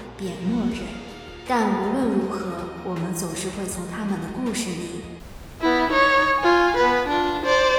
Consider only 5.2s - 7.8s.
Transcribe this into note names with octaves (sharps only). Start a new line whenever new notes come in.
B3 E4
D#4 C#5
F4 G#5
B3 B4
D4 F4
C5 D5